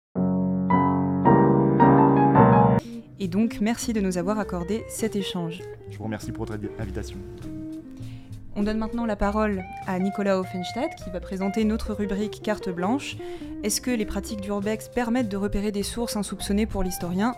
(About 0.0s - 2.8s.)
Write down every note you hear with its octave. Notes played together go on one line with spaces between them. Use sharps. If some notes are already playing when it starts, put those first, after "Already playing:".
F#2 C#3 F#3
F#2 C#3 F#3 B5
C#2 C#3 E3 G3 A#3 A#5
C#2 C#3 E3 G3 A#3 A#5
A5
G#5
C#2 B2 F#3 A#3 A5
G#5